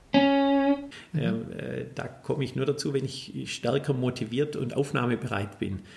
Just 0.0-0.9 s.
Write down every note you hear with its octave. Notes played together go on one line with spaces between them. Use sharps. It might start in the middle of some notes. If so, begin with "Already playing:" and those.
C#4